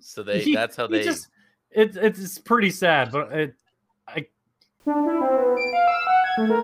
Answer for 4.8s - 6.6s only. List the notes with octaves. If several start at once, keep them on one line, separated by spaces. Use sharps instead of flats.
D4
E4
C4
B3
D7
F5
E6
F#5
G#6
A3
A#4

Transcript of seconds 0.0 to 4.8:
so they He- that's how they just it's it's pretty sad, but it, I